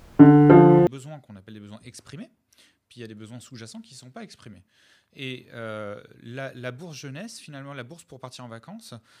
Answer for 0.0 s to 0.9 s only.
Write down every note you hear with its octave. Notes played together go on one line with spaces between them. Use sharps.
D3
F3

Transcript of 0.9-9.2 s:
besoins qu'on appelle des besoins exprimés, puis il y a des besoins sous-jacents qui ne sont pas exprimés. Et euh, la, bourse jeunesse, finalement, la bourse pour partir en vacances,